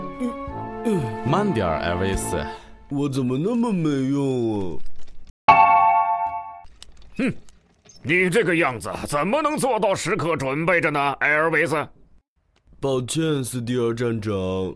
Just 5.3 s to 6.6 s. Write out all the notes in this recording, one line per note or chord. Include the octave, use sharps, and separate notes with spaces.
F5 G5 A5 C#6 C#7 E7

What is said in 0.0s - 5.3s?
嗯嗯慢点儿，艾维斯。我怎么那么没用啊？